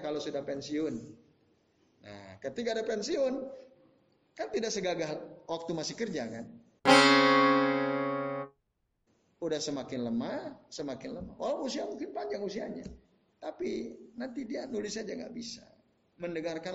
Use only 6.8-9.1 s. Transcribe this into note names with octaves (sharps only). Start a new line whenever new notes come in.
C#3 C4 C#4